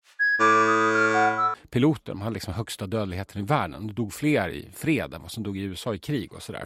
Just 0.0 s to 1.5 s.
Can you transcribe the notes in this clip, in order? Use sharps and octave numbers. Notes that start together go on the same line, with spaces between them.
G#6
A2 D6
D#6
F6
F#5
E6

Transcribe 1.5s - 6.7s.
piloter de hade liksom högsta dödligheten i världen. Det dog fler i fred än vad som dog i USA i krig och sådär.